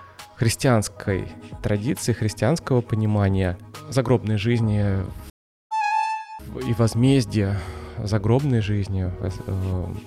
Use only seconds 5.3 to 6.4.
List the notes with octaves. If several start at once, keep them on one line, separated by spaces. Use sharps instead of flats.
A5
G#5
A5